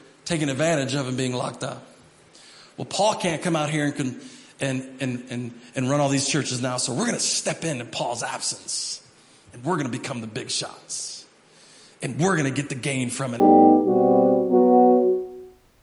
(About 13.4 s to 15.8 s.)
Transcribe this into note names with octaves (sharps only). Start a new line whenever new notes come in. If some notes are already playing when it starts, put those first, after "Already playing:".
Already playing: A2 G3 B3 D#4 G4
B2 G3 C4 F#4
F#3 B3 F#4